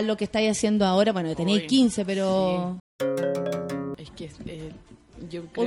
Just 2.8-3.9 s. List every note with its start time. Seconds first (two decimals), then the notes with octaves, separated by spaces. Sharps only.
3.00 C#3 C5
3.17 F3
3.23 C#5
3.35 F2
3.46 D5
3.52 F2
3.69 C#3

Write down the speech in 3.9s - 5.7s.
sí, es que eh, yo, Un creo,